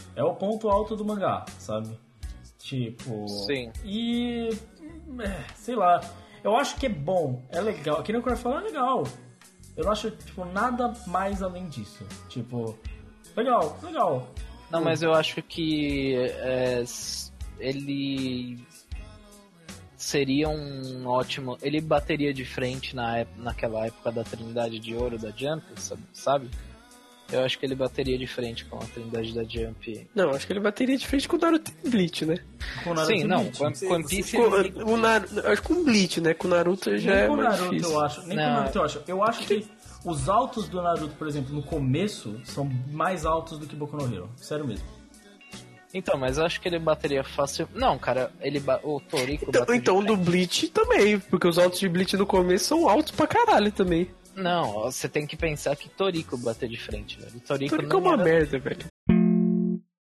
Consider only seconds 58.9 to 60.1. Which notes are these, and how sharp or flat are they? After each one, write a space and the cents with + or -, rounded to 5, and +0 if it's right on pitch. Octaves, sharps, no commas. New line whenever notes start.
F3 +35 A3 +0